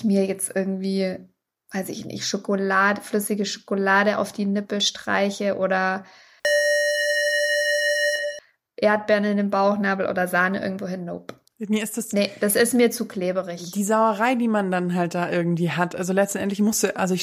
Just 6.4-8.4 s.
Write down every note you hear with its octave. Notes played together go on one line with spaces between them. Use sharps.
D5 A#6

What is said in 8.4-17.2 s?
Erdbeeren in den Bauchnabel oder Sahne irgendwo hin, nope. Mir ist das. Nee, das ist mir zu kleberig. Die Sauerei, die man dann halt da irgendwie hat. Also letztendlich musste, also ich